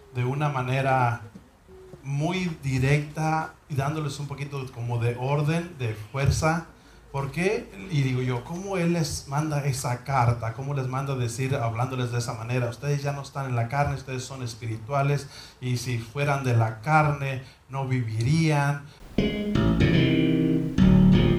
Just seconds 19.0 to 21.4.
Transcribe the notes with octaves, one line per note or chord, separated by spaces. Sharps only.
G#3
A1
E2 G#2 C#3
C3 D#3 E3
D1 B1
D1 A#1 D#2 F3